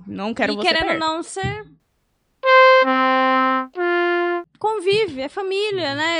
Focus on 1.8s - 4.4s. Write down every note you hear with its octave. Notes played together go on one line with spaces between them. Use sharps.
C5
C4
F4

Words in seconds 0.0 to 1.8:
Não quero e você querendo perto. não, você